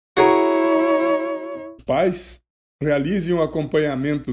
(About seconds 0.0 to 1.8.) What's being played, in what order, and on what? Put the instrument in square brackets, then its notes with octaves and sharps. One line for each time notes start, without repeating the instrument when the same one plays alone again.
[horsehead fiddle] E4 C#5 [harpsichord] F#4 G#4 A#4